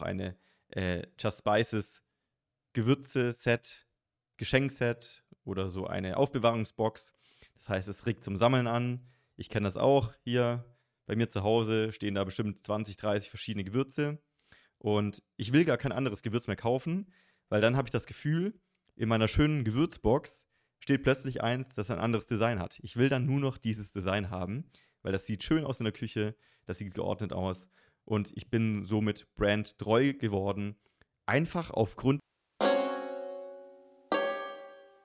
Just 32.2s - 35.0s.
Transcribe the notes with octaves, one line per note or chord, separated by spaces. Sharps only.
C4 C#4 F#4 C#5
G4 C#5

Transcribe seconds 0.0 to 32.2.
eine äh, Just Spices Gewürze-Set, Geschenkset oder so eine Aufbewahrungsbox. Das heißt, es regt zum Sammeln an. Ich kenne das auch hier. Bei mir zu Hause stehen da bestimmt 20, 30 verschiedene Gewürze. Und ich will gar kein anderes Gewürz mehr kaufen, weil dann habe ich das Gefühl, in meiner schönen Gewürzbox steht plötzlich eins, das ein anderes Design hat. Ich will dann nur noch dieses Design haben, weil das sieht schön aus in der Küche, das sieht geordnet aus und ich bin somit brandtreu geworden, einfach aufgrund